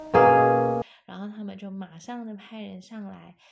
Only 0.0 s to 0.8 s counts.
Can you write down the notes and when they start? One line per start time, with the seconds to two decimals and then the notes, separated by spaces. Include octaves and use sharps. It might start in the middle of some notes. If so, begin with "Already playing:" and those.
Already playing: D#4
0.14 B2 A#3 C#4 G#4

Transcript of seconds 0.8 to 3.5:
然后他们就马上的派人上来，